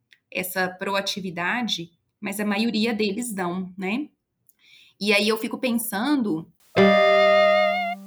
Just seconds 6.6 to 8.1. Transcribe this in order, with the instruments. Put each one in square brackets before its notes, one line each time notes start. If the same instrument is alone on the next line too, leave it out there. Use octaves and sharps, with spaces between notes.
[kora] G3 [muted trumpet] D#5 [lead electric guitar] F5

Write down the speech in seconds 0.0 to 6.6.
essa proatividade, mas a maioria deles não, né? E aí eu fico pensando